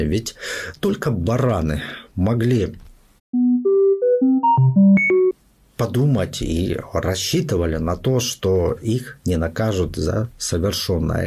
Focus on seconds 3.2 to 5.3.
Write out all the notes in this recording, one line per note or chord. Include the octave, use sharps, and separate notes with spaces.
B3
G4
B4
C4
A#5
C3
G3
C#7
F#4